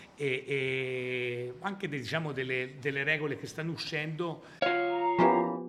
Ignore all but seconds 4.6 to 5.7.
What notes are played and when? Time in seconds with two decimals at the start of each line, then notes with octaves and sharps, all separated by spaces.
4.62 F#3 F4 C#5 F5
4.91 A#5
5.19 E3 F3 A#3 B3 C#4 G4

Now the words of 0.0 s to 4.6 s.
e, e anche diciamo, delle, delle regole che stanno uscendo